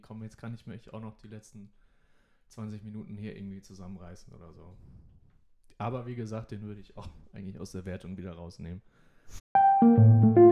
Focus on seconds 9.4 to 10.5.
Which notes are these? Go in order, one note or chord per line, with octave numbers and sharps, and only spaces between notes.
G5
A#3
A2
A3
F4